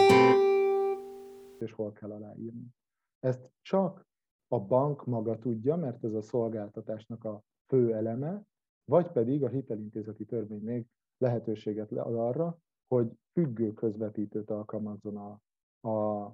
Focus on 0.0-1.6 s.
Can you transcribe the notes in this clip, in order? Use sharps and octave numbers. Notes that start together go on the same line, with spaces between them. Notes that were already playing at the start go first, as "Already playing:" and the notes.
Already playing: G4
B2 A3 C4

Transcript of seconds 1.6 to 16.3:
és hol kell aláírni. Ezt csak a bank maga tudja, mert ez a szolgáltatásnak a fő eleme, vagy pedig a hitelintézeti törvény még lehetőséget ad arra, hogy függő közvetítőt alkalmazzon a, a,